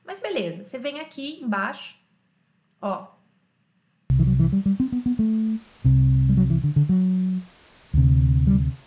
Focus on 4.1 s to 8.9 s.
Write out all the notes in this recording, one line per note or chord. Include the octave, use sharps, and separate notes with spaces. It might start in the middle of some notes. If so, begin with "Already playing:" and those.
Already playing: C2 C3
E3
F#3
E3
G3
G3
C4
B3
B3
A3
C2 C3
G3
F#3
E3
D3
D3
F#3
D2 C3
G3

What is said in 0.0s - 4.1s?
Mas beleza, você vem aqui embaixo, ó.